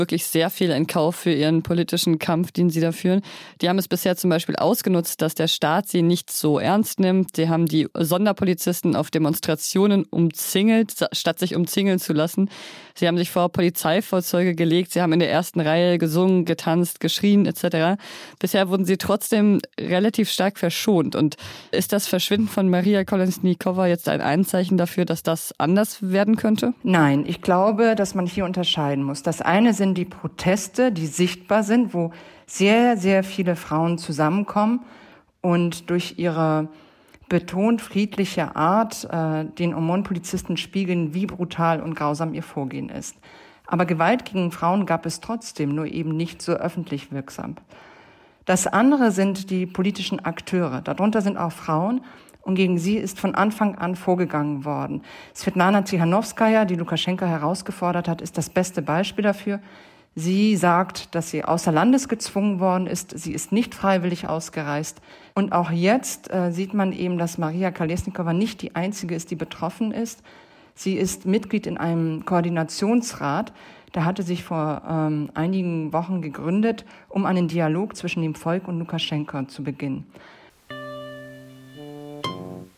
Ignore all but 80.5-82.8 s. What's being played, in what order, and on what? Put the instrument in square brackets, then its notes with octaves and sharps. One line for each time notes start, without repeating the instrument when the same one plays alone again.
[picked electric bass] C3 [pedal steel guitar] D5
[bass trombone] D3
[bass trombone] F#2 [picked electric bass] A#2 E3 F3 [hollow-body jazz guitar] C6